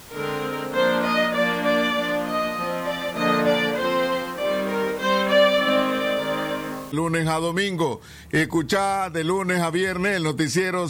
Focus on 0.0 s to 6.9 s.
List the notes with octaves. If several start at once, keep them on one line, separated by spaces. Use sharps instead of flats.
D3 G#3 C4 A#4
F3 A#3 D4 C5
D#5
F3 A#3 D4 D5
D5
F3 A#3 D4
D#5
F3 C4
D5
D3 F3 A#3 D4 D#5
D5
F3 C4 C5
D#3 G3 C4 D5
A#4
G3 C4 C5
D5
D#3 G#3 C4
D5
D#3 G#3 C4